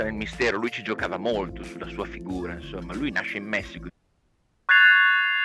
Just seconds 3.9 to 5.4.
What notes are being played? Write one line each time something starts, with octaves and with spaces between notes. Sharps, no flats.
C#6 F#6 G#6 A6 C7 F7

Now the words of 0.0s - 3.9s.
nel mistero, lui ci giocava molto sulla sua figura, insomma, lui nasce in Messico, è